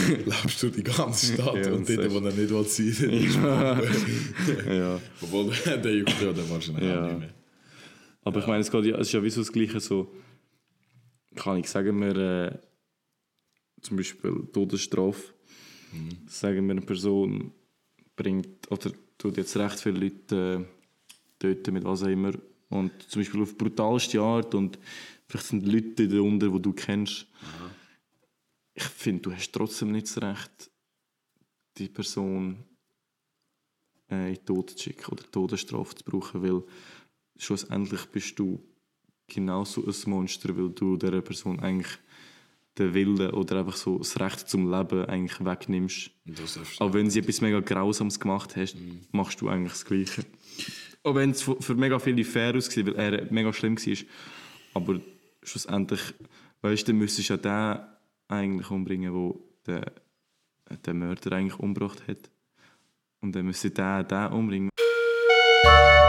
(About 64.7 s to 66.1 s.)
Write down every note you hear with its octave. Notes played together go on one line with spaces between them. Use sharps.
A#4
F#5
D2 D5 C#6 E6